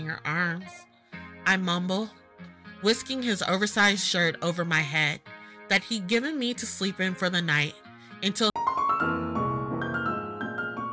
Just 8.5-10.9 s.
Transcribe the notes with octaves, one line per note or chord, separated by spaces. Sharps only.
A#5
C6
C#6
E6
F2 E3 A#3 F6
C2 A#2 G#3 C#6
F2 C3 E3 A#3
G6
F6
G#2 F3 G#3 E6
A#2 F3 G#3 G6
F6
A#2 C#6